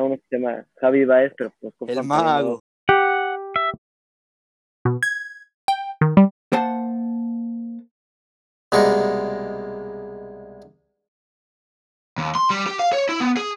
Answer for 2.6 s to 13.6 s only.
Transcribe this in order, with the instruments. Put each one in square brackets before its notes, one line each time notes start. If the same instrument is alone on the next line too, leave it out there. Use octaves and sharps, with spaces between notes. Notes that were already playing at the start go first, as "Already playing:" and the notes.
[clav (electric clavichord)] G4 [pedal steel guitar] F#5
[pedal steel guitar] E5
[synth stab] B2
G#6
G5
D#3
G3
[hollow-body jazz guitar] A#3 C5 F#5 A5
[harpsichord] C2 B2 G#3 A#3 C#6
[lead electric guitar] D#2
C6
G3
G4
F5
C#5
E4
B3
G#4